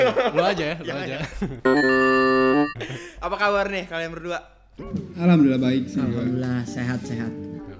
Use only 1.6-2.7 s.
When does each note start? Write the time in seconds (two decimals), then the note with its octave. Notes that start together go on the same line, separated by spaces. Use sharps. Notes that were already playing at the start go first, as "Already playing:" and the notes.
1.65 C3 A#6
1.74 D3 A6
1.83 C3
1.89 D6
2.01 D6
2.13 D6
2.54 D3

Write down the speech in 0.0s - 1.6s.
lu aja ya, lu Jangan, aja.